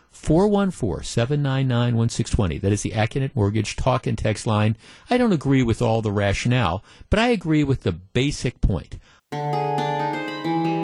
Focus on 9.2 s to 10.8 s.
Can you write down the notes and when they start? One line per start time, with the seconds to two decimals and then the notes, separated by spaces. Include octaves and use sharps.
9.32 D3
9.53 G#4
9.78 D4
9.99 D#4
10.13 C5
10.28 B5
10.44 E3
10.65 G3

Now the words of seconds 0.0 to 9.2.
414-799-1620. That is the Accunet Mortgage talk and text line. I don't agree with all the rationale, but I agree with the basic point.